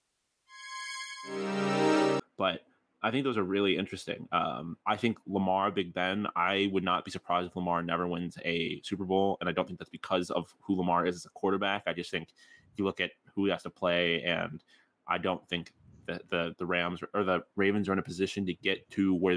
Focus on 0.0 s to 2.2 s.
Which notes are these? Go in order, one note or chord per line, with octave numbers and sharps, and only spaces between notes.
C6 G#6 C#7
C#3 G3 D#4 G4 A#4 E6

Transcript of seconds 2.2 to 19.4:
But I think those are really interesting. Um, I think Lamar, Big Ben. I would not be surprised if Lamar never wins a Super Bowl, and I don't think that's because of who Lamar is as a quarterback. I just think if you look at who he has to play, and I don't think the, the the Rams or the Ravens are in a position to get to where